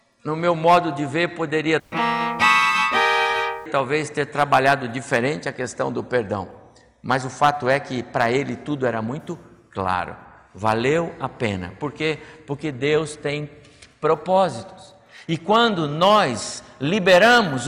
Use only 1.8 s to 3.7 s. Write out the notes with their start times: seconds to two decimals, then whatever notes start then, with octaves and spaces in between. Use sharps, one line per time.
1.91 E3 A#3
2.40 A5 B5 C#6 D#6 E6 G6
2.92 G4 A#4 D#5 G5 G#5